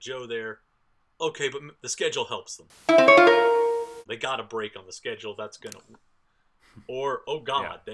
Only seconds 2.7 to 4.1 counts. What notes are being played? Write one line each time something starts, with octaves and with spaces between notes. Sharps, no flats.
E4
C4
C#5
F4
A#4